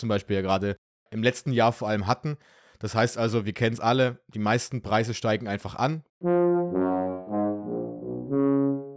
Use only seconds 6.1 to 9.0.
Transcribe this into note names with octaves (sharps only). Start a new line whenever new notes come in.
F3
F#2
G#2
A#1
B1
C#3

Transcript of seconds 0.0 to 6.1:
zum Beispiel ja gerade im letzten Jahr vor allem hatten. Das heißt also, wir kennen es alle, die meisten Preise steigen einfach an.